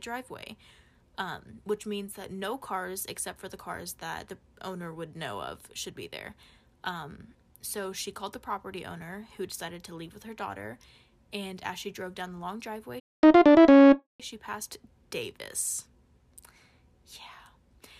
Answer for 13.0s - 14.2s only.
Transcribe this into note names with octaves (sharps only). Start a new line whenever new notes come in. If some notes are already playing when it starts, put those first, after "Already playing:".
D#4
F4
D4
E4
C#4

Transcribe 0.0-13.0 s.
driveway um, which means that no cars except for the cars that the owner would know of should be there. Um, so she called the property owner, who decided to leave with her daughter, and as she drove down the long driveway,